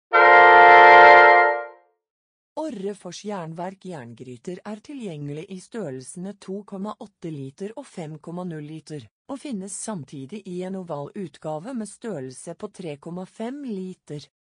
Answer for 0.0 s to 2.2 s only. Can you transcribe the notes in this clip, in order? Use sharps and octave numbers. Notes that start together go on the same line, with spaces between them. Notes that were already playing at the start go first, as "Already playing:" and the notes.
F4 A4 A#4 C5 D5 F5